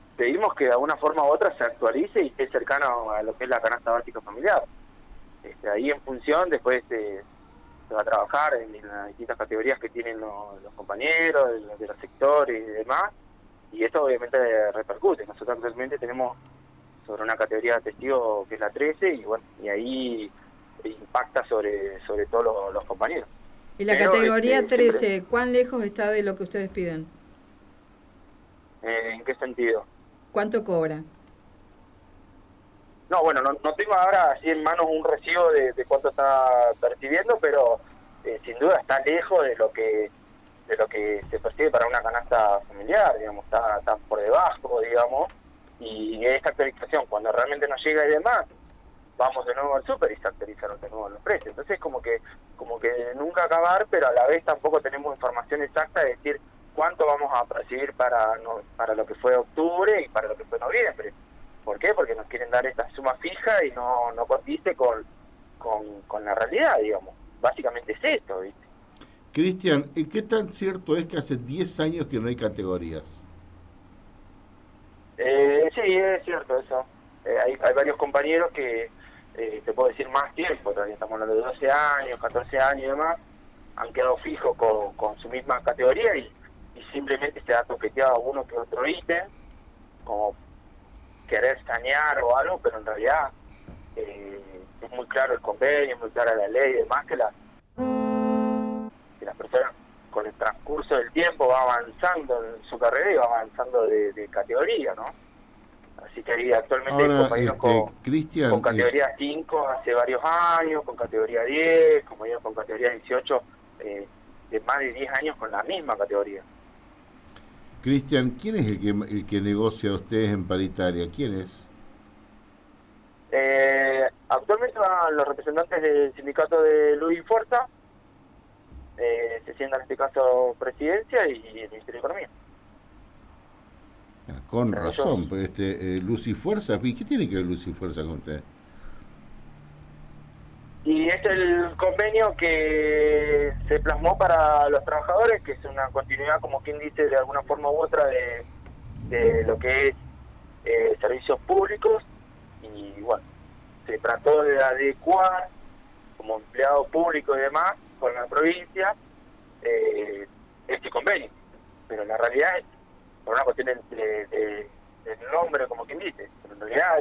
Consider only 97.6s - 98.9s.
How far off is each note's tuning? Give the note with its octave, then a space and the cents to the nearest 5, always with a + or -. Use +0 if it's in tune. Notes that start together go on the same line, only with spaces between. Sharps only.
A3 +0 C4 -25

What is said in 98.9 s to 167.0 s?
que las personas con el transcurso del tiempo va avanzando en su carrera y va avanzando de, de categoría, ¿no? Así que ahí actualmente Ahora, hay compañeros este, con, con eh, categoría 5 hace varios años, con categoría 10, compañeros con categoría 18 eh, de más de 10 años con la misma categoría. Cristian, ¿quién es el que, el que negocia a ustedes en paritaria? ¿Quién es? Eh, actualmente van los representantes del sindicato de Luz y Fuerza, eh, se sienta en este caso Presidencia y el Ministerio de Economía. Ah, Con Pero razón, yo- pues este, eh, Luz y Fuerza, ¿y qué tiene que ver Luz y Fuerza con usted? Y es el convenio que se plasmó para los trabajadores, que es una continuidad, como quien dice, de alguna forma u otra, de, de lo que es eh, servicios públicos. Y bueno, se trató de adecuar como empleado público y demás con la provincia eh, este convenio. Pero la realidad es, por una cuestión de, de- de- del nombre, como quien dice, pero en realidad